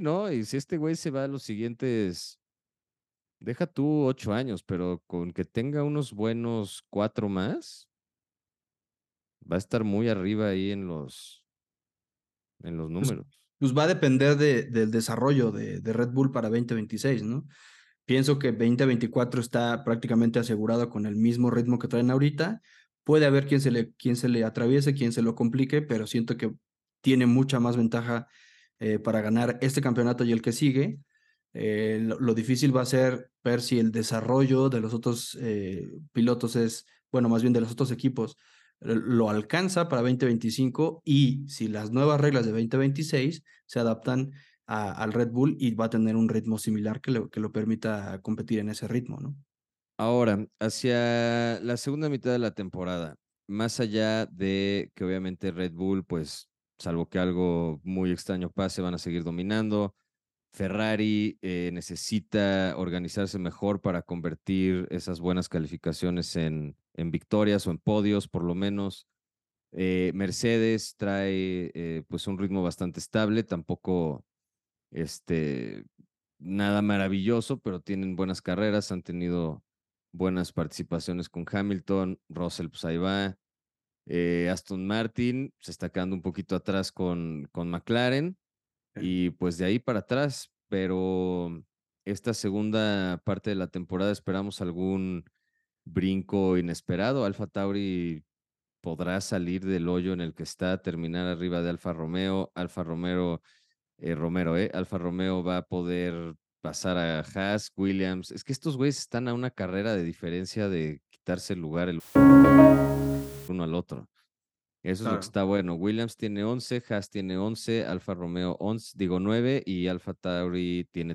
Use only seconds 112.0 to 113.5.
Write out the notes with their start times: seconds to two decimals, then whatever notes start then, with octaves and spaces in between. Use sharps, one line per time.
112.15 C#2 C#4
112.30 C#4
112.43 C#2 C#4
112.58 D#4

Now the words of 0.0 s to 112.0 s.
¿no? Y si este güey se va a los siguientes, deja tú ocho años, pero con que tenga unos buenos cuatro más, va a estar muy arriba ahí en los, en los pues, números. Pues, va a depender de, del desarrollo de, de, Red Bull para 2026, ¿no? Pienso que 2024 está prácticamente asegurado con el mismo ritmo que traen ahorita. Puede haber quien se le, quien se le atraviese, quien se lo complique, pero siento que tiene mucha más ventaja eh, para ganar este campeonato y el que sigue. Eh, lo, difícil va a ser ver si el desarrollo de los otros eh, pilotos es, bueno, más bien de los otros equipos, lo alcanza para 2025 y si las nuevas reglas de 2026 se adaptan al Red Bull y va a tener un ritmo similar que, que lo permita competir en ese ritmo, ¿no? Ahora, hacia la segunda mitad de la temporada, más allá de que obviamente Red Bull pues salvo que algo muy extraño pase, van a seguir dominando. Ferrari eh, necesita organizarse mejor para convertir esas buenas calificaciones en, en victorias o en podios, por lo menos. Eh, Mercedes trae eh, pues un ritmo bastante estable, tampoco este, nada maravilloso, pero tienen buenas carreras, han tenido buenas participaciones con Hamilton, Russell pues ahí va, eh, Aston Martin se está quedando un poquito atrás con, con McLaren y pues de ahí para atrás, pero esta segunda parte de la temporada esperamos algún brinco inesperado. Alfa Tauri podrá salir del hoyo en el que está, terminar arriba de Alfa Romeo. Alfa Romero, eh, Romero, ¿eh? Alfa Romeo va a poder pasar a Haas, Williams. Es que estos güeyes están a una carrera de diferencia de quitarse el lugar el